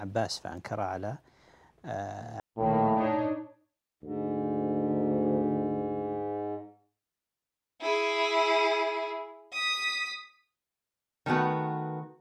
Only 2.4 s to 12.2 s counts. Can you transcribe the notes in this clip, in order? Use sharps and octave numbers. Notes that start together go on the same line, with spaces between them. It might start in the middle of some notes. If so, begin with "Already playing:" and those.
A#1 A2 D#3 A#3
D4 D#4 C#5
D2 G#2
E4 G#4
D#6 B6
D#3 A3 B3 F#4 B4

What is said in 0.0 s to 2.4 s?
عباس فأنكر على آه،